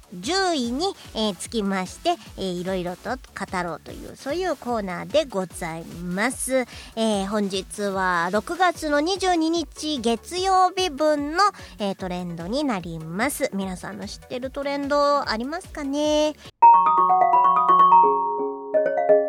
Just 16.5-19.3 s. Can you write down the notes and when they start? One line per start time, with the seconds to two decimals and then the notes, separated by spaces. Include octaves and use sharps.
16.62 F#4 C#5 A#5
16.74 C#6
16.86 D#6
16.97 F#4 C#5 C#6
17.09 F#5
17.21 F5
17.33 F#4 C#5 B5
17.44 C#6
17.56 D#6
17.68 F#4 C#5 C#6
17.79 C#6
17.92 A#5
18.03 C#4 G#4 C#5
18.38 C#4 G#4 C#5
18.73 C#4 G#4 C#5 D#5
18.86 C#5
18.97 F5
19.09 C#4 G#4 C#5 D#5